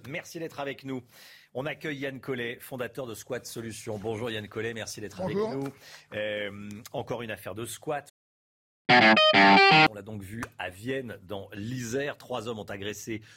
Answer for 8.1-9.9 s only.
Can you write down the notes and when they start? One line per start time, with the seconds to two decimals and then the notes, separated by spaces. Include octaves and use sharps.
8.90 B2
9.01 A2
9.17 D#5
9.34 G2
9.57 G4
9.71 D#3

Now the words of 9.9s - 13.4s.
On l'a donc vu à Vienne, dans l'Isère. Trois hommes ont agressé